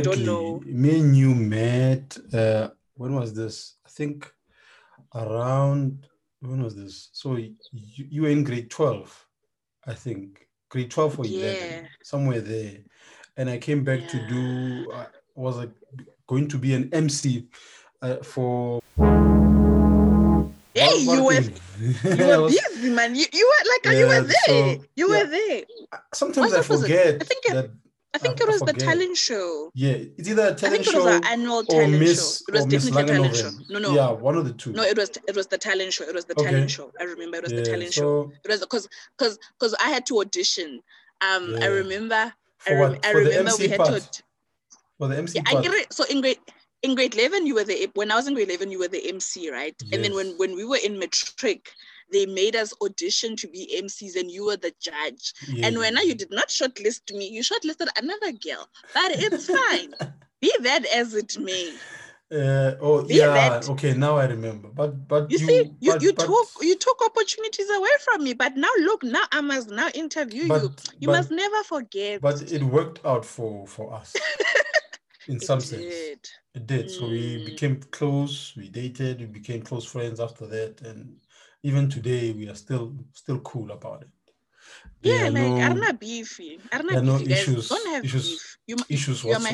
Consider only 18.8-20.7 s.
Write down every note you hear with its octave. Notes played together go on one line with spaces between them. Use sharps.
D2 D3 E3 G#3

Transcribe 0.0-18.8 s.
don't know. me and you met. Uh, when was this? I think around when was this? So you, you were in grade twelve, I think grade twelve or eleven, Yeah. somewhere there, and I came back to do. Uh, was like going to be an MC. Uh, for